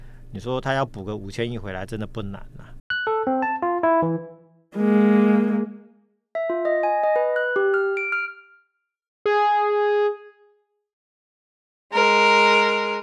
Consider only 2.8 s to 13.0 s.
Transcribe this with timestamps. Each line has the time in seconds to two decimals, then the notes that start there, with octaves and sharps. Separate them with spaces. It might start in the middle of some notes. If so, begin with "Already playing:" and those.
2.90 F#6
3.07 A4
3.27 C4
3.42 A5
3.62 F4
3.83 E4
4.02 E3
4.76 G#3 A#3
6.35 E5
6.50 F4
6.65 D#5
6.83 G#5
7.04 D#5
7.16 B4
7.36 F#6
7.56 G4
7.74 F6
7.97 D7
8.12 F6
9.26 G#4
11.93 G#3 A#4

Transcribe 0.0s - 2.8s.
你说他要补个五千亿回来，真的不难呐，啊。